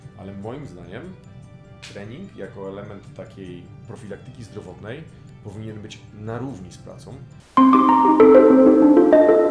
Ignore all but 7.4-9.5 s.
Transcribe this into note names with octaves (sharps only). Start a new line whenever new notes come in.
C4 C6
D#4 G4 D6
C4 A#5
D#4 G4
C4 A4
D#4 G4 C5
C4
D#4 G4
D4
F4 A4
D4 D#5
F4 A4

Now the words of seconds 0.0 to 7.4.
ale moim zdaniem trening jako element takiej profilaktyki zdrowotnej powinien być na równi z pracą,